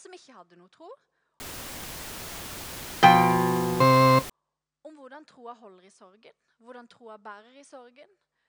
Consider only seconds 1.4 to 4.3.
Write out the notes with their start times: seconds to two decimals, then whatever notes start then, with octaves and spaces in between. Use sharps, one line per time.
3.03 B2 F3 G5
3.80 C3 C5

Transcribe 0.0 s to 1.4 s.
som ikke hadde noe tro,